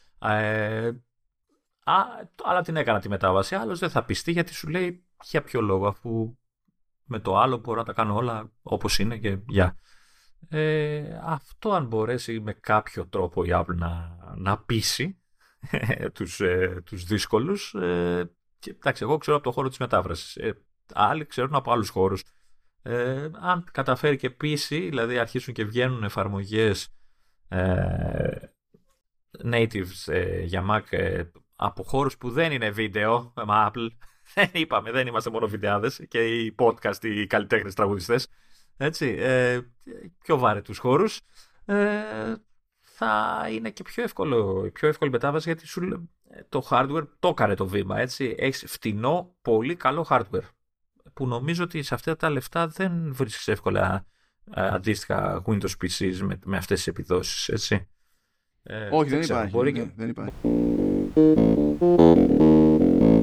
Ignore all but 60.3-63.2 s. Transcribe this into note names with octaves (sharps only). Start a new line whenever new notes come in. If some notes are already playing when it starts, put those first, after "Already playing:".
A#1
G1
D#3
A1
D2
F3
E2
F1
D#1
D#2
F1
A1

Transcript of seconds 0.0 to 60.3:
Ε, α, αλλά την έκανα τη μετάβαση, άλλος δεν θα πιστεί γιατί σου λέει για ποιο λόγο, αφού με το άλλο μπορώ να τα κάνω όλα όπως είναι και γεια. Ε, αυτό αν μπορέσει με κάποιο τρόπο η Apple να, να πείσει ε, τους, ε, τους δύσκολους ε, και, εντάξει, εγώ ξέρω από το χώρο της μετάφρασης. Ε, άλλοι ξέρουν από άλλους χώρους. Ε, αν καταφέρει και πείσει δηλαδή αρχίσουν και βγαίνουν εφαρμογές ε, natives για Mac από χώρους που δεν είναι βίντεο με Apple. Δεν είπαμε, δεν είμαστε μόνο βιντεάδες και οι podcast, οι καλλιτέχνες τραγουδιστές. Έτσι, ε, πιο βάρετους χώρους, ε, θα είναι και πιο εύκολο, πιο εύκολη μετάβαση γιατί σου, το hardware το έκανε το βήμα. Έτσι. Έχεις φτηνό, πολύ καλό hardware που νομίζω ότι σε αυτά τα λεφτά δεν βρίσκεις εύκολα ε, αντίστοιχα Windows PCs με, με αυτές τις επιδόσεις. Έτσι. Ε, Όχι, δεν, υπάρχει, μπορεί, δεν, δεν υπάρχει.